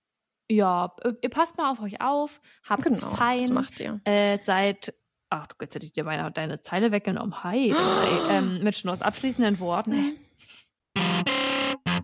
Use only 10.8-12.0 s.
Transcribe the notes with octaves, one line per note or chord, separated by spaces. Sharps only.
F3 G3
C#4 C5
F2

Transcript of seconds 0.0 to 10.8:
ja, äh, ihr passt mal auf euch auf, habt's Genau, fein. das macht ihr. Äh, seid, ach, du jetzt hätte ich dir beinahe deine Zeile weggenommen. Hi, äh, ähm, mit Schnuss abschließenden Worten.